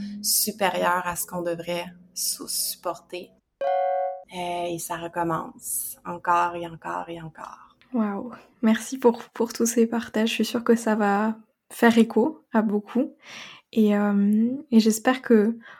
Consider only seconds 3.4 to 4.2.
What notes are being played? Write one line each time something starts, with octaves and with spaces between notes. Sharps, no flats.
C#5 F5 F#5